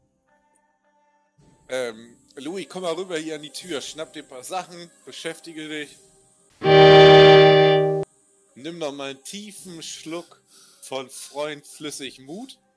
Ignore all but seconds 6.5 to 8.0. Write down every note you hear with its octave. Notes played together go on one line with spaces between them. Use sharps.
D#3 G4 D5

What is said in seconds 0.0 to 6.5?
Ähm, Louis, komm mal rüber hier an die Tür, schnapp dir ein paar Sachen, beschäftige dich.